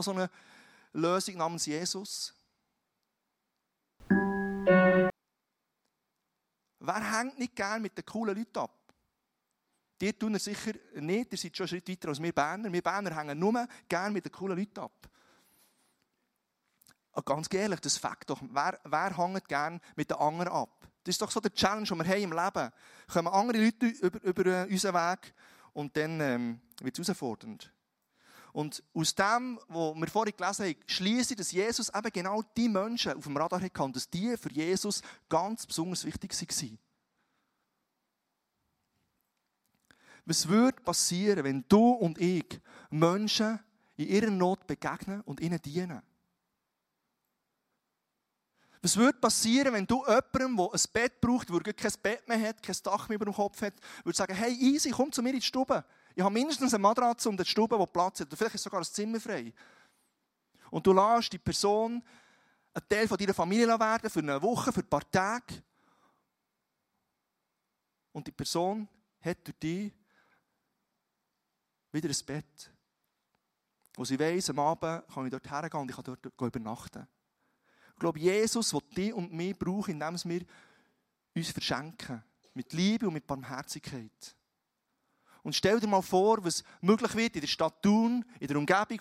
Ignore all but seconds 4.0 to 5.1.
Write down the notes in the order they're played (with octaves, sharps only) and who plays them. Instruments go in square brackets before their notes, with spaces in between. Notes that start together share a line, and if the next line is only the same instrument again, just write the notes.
[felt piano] G3 [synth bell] G#6
[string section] F#3 [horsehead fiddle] F#4 [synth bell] C#5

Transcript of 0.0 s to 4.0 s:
noch so eine Lösung namens Jesus.